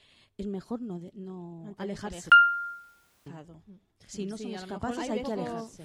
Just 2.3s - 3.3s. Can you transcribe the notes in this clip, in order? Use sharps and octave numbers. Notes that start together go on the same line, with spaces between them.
F6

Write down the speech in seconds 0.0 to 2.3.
es mejor no, de- no alejarse.